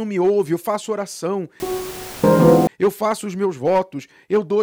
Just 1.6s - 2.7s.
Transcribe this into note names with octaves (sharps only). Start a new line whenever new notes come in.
F#4
E3 G#3 D4 G#4 A#4 C5
D#3 E3 B3 C4 D4 F4